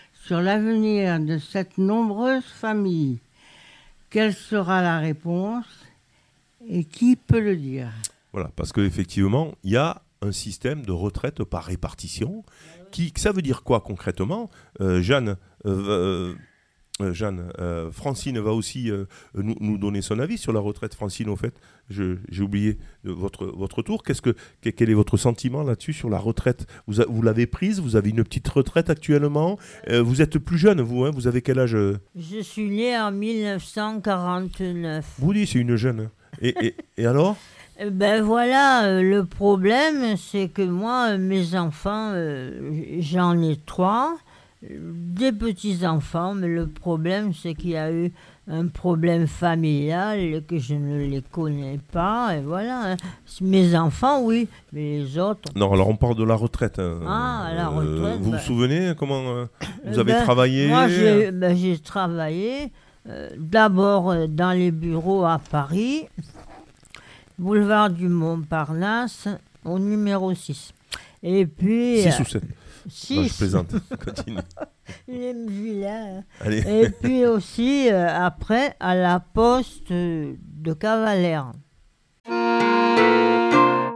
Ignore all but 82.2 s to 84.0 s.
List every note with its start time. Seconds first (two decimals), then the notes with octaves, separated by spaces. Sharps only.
82.30 A#3 F4
82.60 G#3
82.97 A2 F4 A4 B4
83.51 C3 D4 C5